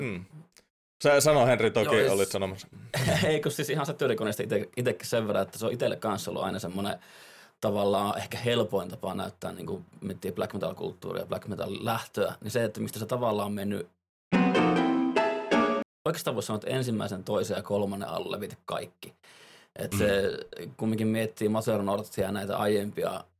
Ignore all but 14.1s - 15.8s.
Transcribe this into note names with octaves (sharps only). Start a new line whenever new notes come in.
F#3 G#3 B3 C4
F3 A#3 D#4 F#4 A4 C5
C4 E4 G5
G#4 E5 A5
A3 A#3 D4 G#4 C#5